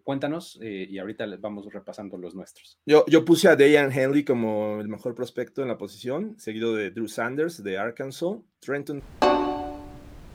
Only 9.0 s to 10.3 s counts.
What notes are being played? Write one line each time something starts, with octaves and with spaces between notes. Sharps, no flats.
D4 F#4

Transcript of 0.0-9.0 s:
cuéntanos eh, y ahorita vamos repasando los nuestros. Yo, yo puse a Dayan Henley como el mejor prospecto en la posición, seguido de Drew Sanders de Arkansas, Trenton